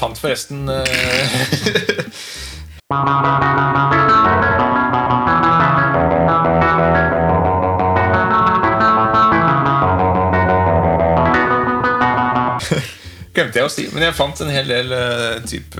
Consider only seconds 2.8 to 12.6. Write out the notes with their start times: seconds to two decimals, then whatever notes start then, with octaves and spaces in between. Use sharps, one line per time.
2.91 C#3
3.07 C#3
3.23 C#3 B4 E5
3.41 C#3 F#4
3.57 C#3
3.75 C#3
3.91 C#4 E4 A4
4.09 A3
4.25 F#2 F#4
4.33 B4 E5
4.42 C#4 C#5 F#5
4.51 E5 A5
4.59 B2
4.76 C#4
4.93 B2
5.10 B2
5.26 E3 C#5 F#5
5.43 E3
5.60 C#3 E5 A5
5.78 C#4
5.94 E2
6.11 E2
6.28 E3
6.45 E2
6.61 E3 F#4
6.78 E2
6.95 C#4
7.12 E2
7.29 F#2
7.45 F#2
7.62 F#2
7.79 F#2
7.96 A2 F#4
8.13 F#3
8.30 A3
8.46 F#3
8.63 A2 E4
8.80 A3
8.97 A2
9.14 A3
9.32 E3 E4
9.47 C#3
9.65 C#3
9.82 F#2
9.99 F#2
10.15 F#2
10.33 F#2 F#4
10.49 F#2
10.66 E2
10.83 E2
11.00 E2
11.17 B2
11.25 E4
11.34 B3 F#4
11.51 B3
11.67 B3
11.84 B3
12.01 B2 F#4
12.17 B2
12.35 B2